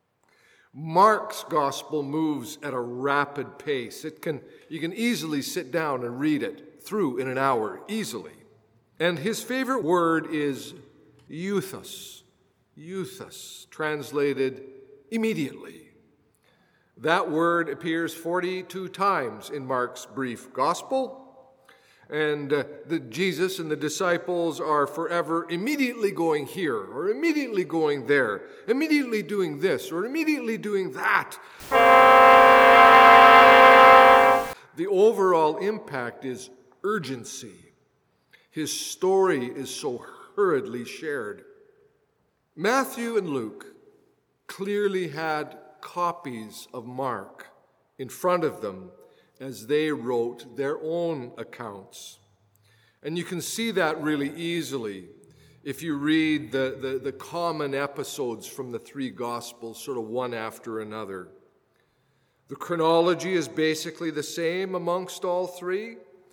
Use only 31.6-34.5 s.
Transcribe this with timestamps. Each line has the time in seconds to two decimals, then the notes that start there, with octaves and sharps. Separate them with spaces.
31.73 C#3 A#3 C4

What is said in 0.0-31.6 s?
Mark's gospel moves at a rapid pace. It can, you can easily sit down and read it through in an hour, easily. And his favorite word is euthus, euthus, translated immediately. That word appears 42 times in Mark's brief gospel and uh, the Jesus and the disciples are forever immediately going here or immediately going there, immediately doing this or immediately doing that.